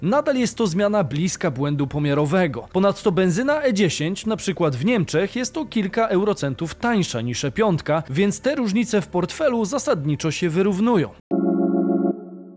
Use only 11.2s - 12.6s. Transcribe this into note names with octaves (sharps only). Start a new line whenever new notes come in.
F#3 G#3 C#4 E4 F4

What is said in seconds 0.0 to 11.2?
Nadal jest to zmiana bliska błędu pomiarowego. Ponadto benzyna E10, na przykład w Niemczech, jest o kilka eurocentów tańsza niż E5, więc te różnice w portfelu zasadniczo się wyrównują.